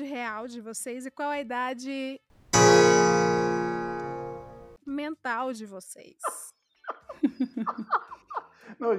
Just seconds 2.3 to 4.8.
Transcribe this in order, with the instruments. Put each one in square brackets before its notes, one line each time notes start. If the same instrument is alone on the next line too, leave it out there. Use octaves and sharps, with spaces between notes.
[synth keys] A#2 F3 [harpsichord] C#3 C#5 B5